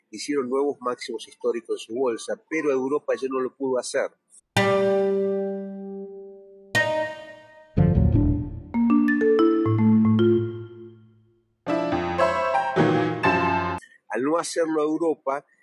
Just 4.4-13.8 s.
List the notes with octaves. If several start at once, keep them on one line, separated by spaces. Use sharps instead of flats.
G3
D#4
G#1 F#2 D3 F3
A#1 D#2 A#2 F#3
E1 A2 D4
A#3
D4
A6
A4
E4
A2
A3
A2
F4
F3 D4 E4
F2
C5 C#5 E5 B5 C6
G5 A#5
A#2 D#3 E3 F#3
F#2 F3 A5 C6 A6 E7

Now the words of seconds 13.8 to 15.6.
Al no hacerlo Europa,